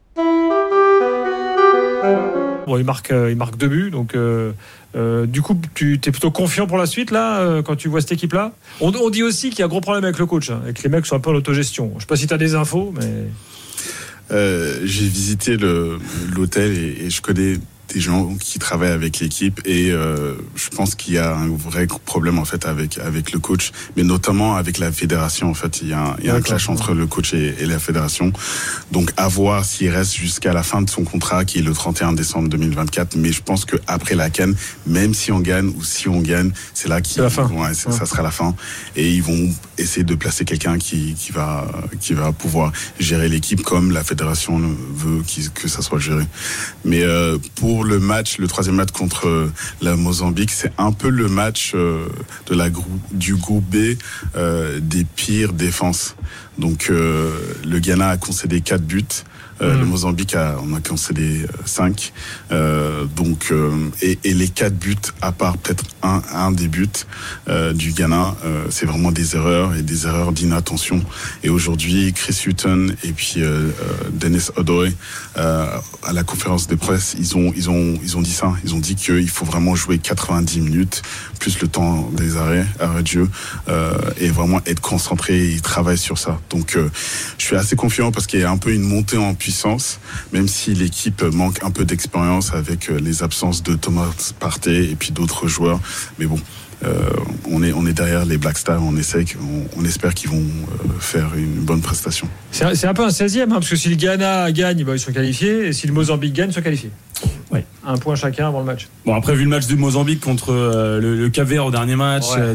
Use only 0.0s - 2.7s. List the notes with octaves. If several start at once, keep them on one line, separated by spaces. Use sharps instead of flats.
E4
G4
G4
B3
F#4
G4
B3
G3
F3
C#4